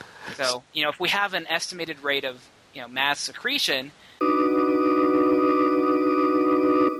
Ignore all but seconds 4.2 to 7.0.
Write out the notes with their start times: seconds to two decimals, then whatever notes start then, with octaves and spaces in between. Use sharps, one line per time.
4.21 D4 D#4 F#4 B4 D6 D#6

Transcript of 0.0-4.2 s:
So, you know, if we have an estimated rate of, you know, mass accretion